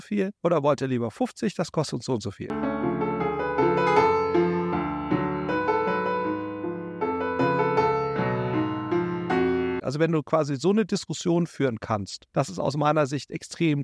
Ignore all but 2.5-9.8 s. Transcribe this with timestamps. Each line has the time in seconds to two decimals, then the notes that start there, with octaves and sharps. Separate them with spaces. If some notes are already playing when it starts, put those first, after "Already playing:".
Already playing: D2 A3
2.63 C#4
2.82 C#3 F3
3.01 A4
3.20 D2 G#4
3.39 B4
3.58 C#3 F3 A4
3.77 B4
3.87 G#4
3.96 F#2 A4
4.34 F3
4.73 D2
5.11 D3 F#3
5.49 G#2 B4
5.68 A4
5.87 F#3 B4
6.06 B4
6.24 G#2
6.63 F3
7.01 F2 A4
7.20 B4
7.39 C#3 F3 B4
7.59 A4
7.77 C#2 A4
8.16 B2 F#3
8.53 G#2
8.91 F3
9.30 F2 F#4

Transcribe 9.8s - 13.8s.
Also wenn du quasi so eine Diskussion führen kannst, das ist aus meiner Sicht extrem